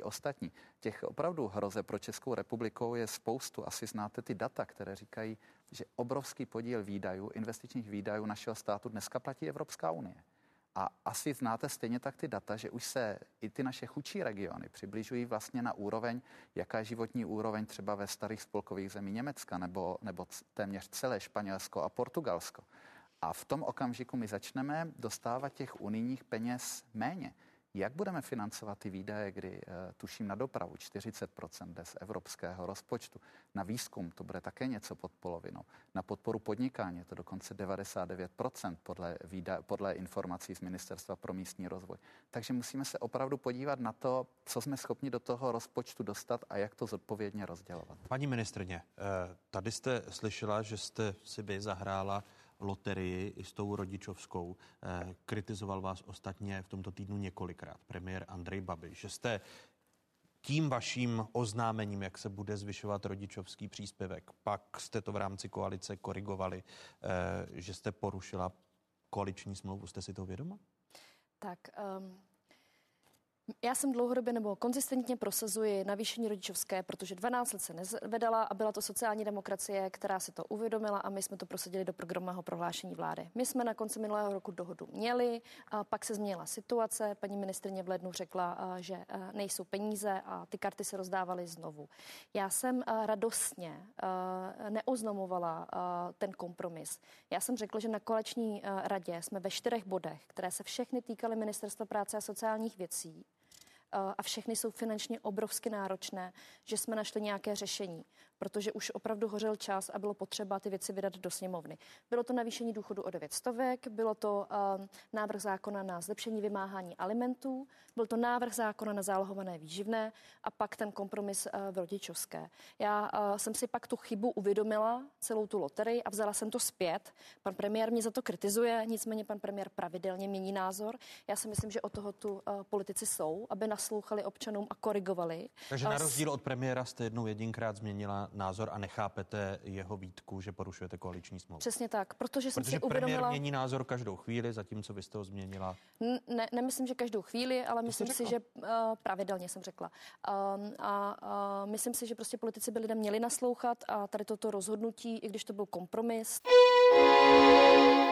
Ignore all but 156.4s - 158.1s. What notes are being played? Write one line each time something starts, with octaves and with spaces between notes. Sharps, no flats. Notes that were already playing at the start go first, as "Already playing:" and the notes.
B4
C#4 F4 G#4 B4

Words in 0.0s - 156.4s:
ostatní. Těch opravdu hroze pro Českou republikou je spoustu. Asi znáte ty data, které říkají, že obrovský podíl výdajů, investičních výdajů našeho státu dneska platí Evropská unie. A asi znáte stejně tak ty data, že už se i ty naše chudší regiony přibližují vlastně na úroveň, jaká je životní úroveň třeba ve starých spolkových zemí Německa nebo, nebo téměř celé Španělsko a Portugalsko. A v tom okamžiku my začneme dostávat těch unijních peněz méně. Jak budeme financovat ty výdaje, kdy uh, tuším na dopravu 40% z evropského rozpočtu, na výzkum to bude také něco pod polovinou, na podporu podnikání je to dokonce 99% podle, výda, podle informací z Ministerstva pro místní rozvoj. Takže musíme se opravdu podívat na to, co jsme schopni do toho rozpočtu dostat a jak to zodpovědně rozdělovat. Paní ministrně, eh, tady jste slyšela, že jste si vy zahrála loterii i s tou rodičovskou. Eh, kritizoval vás ostatně v tomto týdnu několikrát premiér Andrej Babiš, že jste tím vaším oznámením, jak se bude zvyšovat rodičovský příspěvek, pak jste to v rámci koalice korigovali, eh, že jste porušila koaliční smlouvu. Jste si toho vědoma? Tak um, Já jsem dlouhodobě nebo konzistentně prosazuji navýšení rodičovské, protože 12 let se nezvedala a byla to sociální demokracie, která si to uvědomila a my jsme to prosadili do programového prohlášení vlády. My jsme na konci minulého roku dohodu měli, a pak se změnila situace. Paní ministrně v lednu řekla, že nejsou peníze a ty karty se rozdávaly znovu. Já jsem radostně neoznamovala ten kompromis. Já jsem řekla, že na koleční radě jsme ve čtyřech bodech, které se všechny týkaly ministerstva práce a sociálních věcí, a všechny jsou finančně obrovsky náročné, že jsme našli nějaké řešení protože už opravdu hořel čas a bylo potřeba ty věci vydat do sněmovny. Bylo to navýšení důchodu o 9 stovek, bylo to uh, návrh zákona na zlepšení vymáhání alimentů, byl to návrh zákona na zálohované výživné a pak ten kompromis v rodičovské. Já jsem si pak tu chybu uvědomila, celou tu loterii a vzala jsem to zpět. Pan premiér mě za to kritizuje, nicméně pan premiér pravidelně mění názor. Já si myslím, že o toho tu politici jsou, aby naslouchali občanům a korigovali. Takže na rozdíl od premiéra jste jednou jedinkrát změnila názor a nechápete jeho výtku, že porušujete koaliční smlouvu. Přesně tak, protože jsem protože si uvědomila... premiér mění názor každou chvíli, zatímco vy jste ho změnila. Ne, nemyslím, že každou chvíli, ale to myslím si, že uh, pravidelně jsem řekla. Um, a uh, myslím si, že prostě politici by lidem měli naslouchat a tady toto rozhodnutí, i když to byl kompromis,